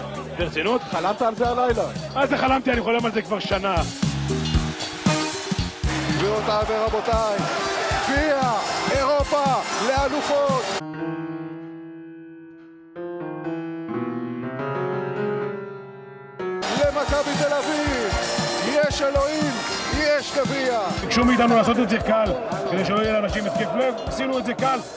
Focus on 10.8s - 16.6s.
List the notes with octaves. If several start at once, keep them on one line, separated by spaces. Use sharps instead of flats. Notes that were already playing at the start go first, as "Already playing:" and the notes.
Already playing: D#3
D#3
E3
F3
D#3
E3
A#2
B2
C3
C#3
F#3
G3
G#3
G3
F#3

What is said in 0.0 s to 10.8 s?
ברצינות? חלמת על זה הלילה. מה זה חלמתי? אני חולם על זה כבר שנה. גבירותיי ורבותיי, גביע אירופה לאלופות,